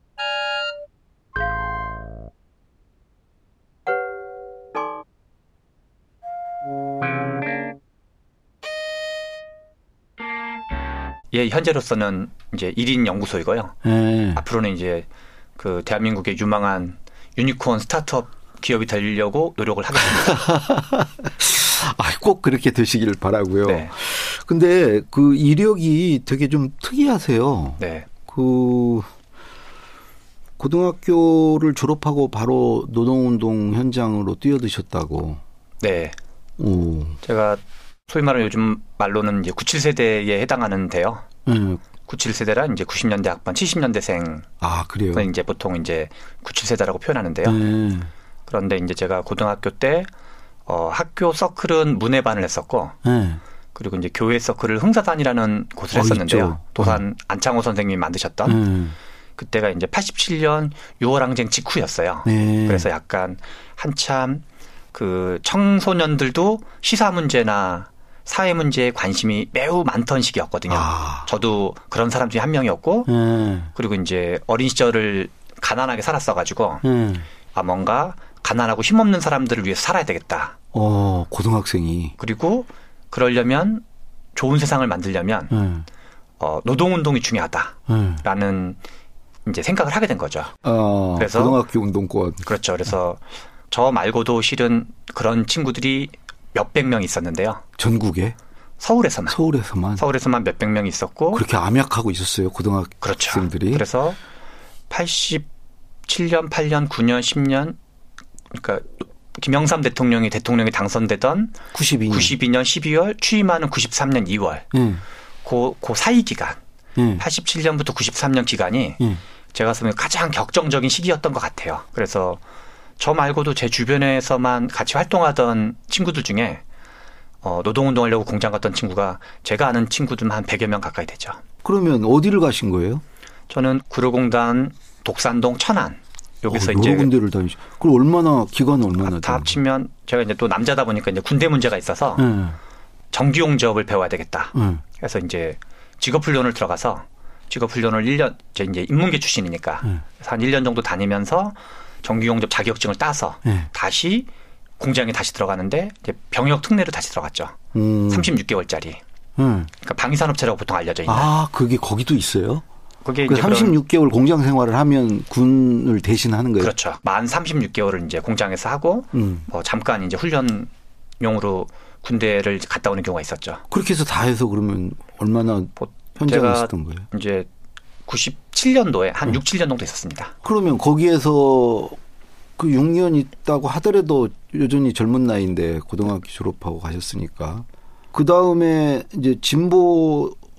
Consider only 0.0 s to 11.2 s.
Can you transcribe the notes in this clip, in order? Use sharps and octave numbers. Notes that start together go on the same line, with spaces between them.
D5 G#5 A#5 F6
A1 G#4 F5 C6 G6
G4 B4 C#5 F#5
D#4 A4 D5 G#5 C6 D6
F5
C#3
C3 E3 C#4
A#3 D4
D#5
A#3 A5
C2 G3 A#3 C#4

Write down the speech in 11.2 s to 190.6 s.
예, 현재로서는 이제 1인 연구소이고요. 예. 앞으로는 이제 그 대한민국의 유망한 유니콘 스타트업 기업이 되려고 노력을 하겠습니다. 아, 꼭 그렇게 되시길 바라고요. 네. 근데 그 이력이 되게 좀 특이하세요. 네. 그 고등학교를 졸업하고 바로 노동운동 현장으로 뛰어드셨다고. 네. 오. 제가 소위 말하는 요즘 말로는 이제 97세대에 해당하는데요. 예. 97세대란 이제 90년대 학번 70년대생을 아, 그래요. 이제 보통 이제 97세대라고 표현하는데요. 예. 그런데 이제 제가 고등학교 때 어, 학교 서클은 문예반을 했었고 예. 그리고 이제 교회 서클을 흥사단이라는 곳을 어, 했었는데요. 있죠. 도산 안창호 선생님이 만드셨던 예. 그때가 이제 87년 6월 항쟁 직후였어요. 네. 그래서 약간 한참 그 청소년들도 시사 문제나 사회 문제에 관심이 매우 많던 시기였거든요. 아. 저도 그런 사람 중에 한 명이었고 예. 그리고 이제 어린 시절을 가난하게 살았어가지고 예. 아 뭔가 가난하고 힘없는 사람들을 위해서 살아야 되겠다. 어, 고등학생이. 그리고 그러려면 좋은 세상을 만들려면 예. 어, 노동운동이 중요하다라는 예. 이제 생각을 하게 된 거죠. 어, 그래서- 고등학교 운동권. 그렇죠. 그래서 저 말고도 실은 그런 친구들이 몇백 명 있었는데요. 전국에 서울에서만 서울에서만 서울에서만 몇백 명 있었고 그렇게 암약하고 있었어요 고등학생들이. 그렇죠. 그래서 87년, 8년, 9년, 10년 그러니까 김영삼 대통령이 대통령이 당선되던 92년. 92년 12월 취임하는 93년 2월 예. 그, 그 사이 기간 예. 87년부터 93년 기간이 예. 제가 보면 가장 격정적인 시기였던 것 같아요. 그래서 저 말고도 제 주변에서만 같이 활동하던 친구들 중에 어, 노동운동 하려고 공장 갔던 친구가 제가 아는 친구들만 한 100여 명 가까이 되죠. 그러면 어디를 가신 거예요? 저는 구로공단, 독산동, 천안 여기서 어, 이제 군데를 다니시. 그럼 얼마나 기간은 얼마나 다? 합치면 제가 이제 또 남자다 보니까 이제 군대 문제가 있어서 예. 정기용접을 배워야 되겠다. 예. 그래서 이제 직업훈련을 들어가서 직업훈련을 1년, 제 이제 인문계 출신이니까 네. 한 1년 정도 다니면서 정기용접 자격증을 따서 네. 다시 공장에 다시 들어가는데 이제 병역 특례로 다시 들어갔죠. 음. 36개월짜리. 예. 그러니까 방위산업체라고 보통 알려져 있는. 아, 그게 거기도 있어요? 그게 그 이제 그런- 36개월 공장 생활을 하면 군을 대신하는 거예요? 그렇죠. 만 36개월을 이제 공장에서 하고 음. 뭐 잠깐 이제 훈련용으로 군대를 갔다 오는 경우가 있었죠. 그렇게 해서 다 해서 그러면 얼마나 보- 현장에 있었던 거예요? 이제 97년도에 한 음. 6, 7년 정도 있었습니다. 그러면 거기에서 그 6년 있다고 하더라도 여전히 젊은 나이인데 고등학교 졸업하고 가셨으니까 그 다음에 이제 진보